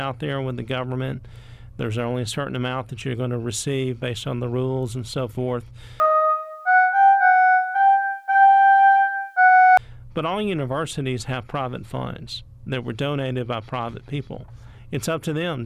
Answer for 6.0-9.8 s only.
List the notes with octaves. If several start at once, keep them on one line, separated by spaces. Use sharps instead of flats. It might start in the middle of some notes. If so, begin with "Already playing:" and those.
Already playing: D#5
F#5
G5
F#5
G5
G5
F#5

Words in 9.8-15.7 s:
But all universities have private funds that were donated by private people. It's up to them